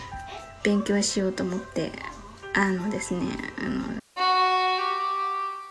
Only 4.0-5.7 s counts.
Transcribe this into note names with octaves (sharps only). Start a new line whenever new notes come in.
F#4
G4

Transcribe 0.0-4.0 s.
勉強しようと思ってあのですねあの